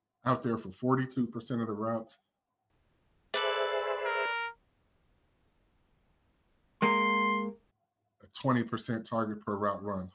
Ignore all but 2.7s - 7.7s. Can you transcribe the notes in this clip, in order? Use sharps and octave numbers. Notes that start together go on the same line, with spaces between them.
G#4 A4 B4 C5 D5 E5
A#4
G#3 A#3 A#4 C6